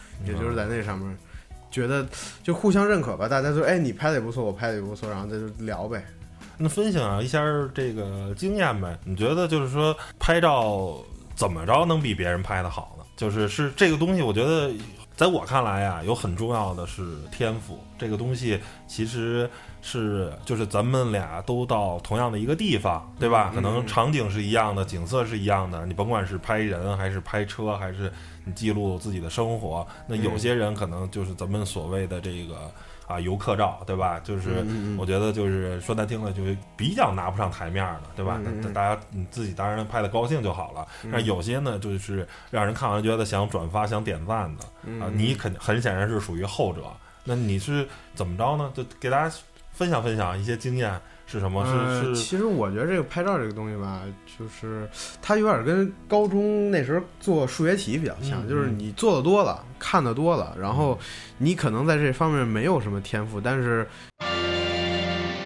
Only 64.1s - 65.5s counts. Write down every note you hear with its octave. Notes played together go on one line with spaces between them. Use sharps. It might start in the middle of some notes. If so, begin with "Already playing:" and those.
F2 F3 G3 D5 F5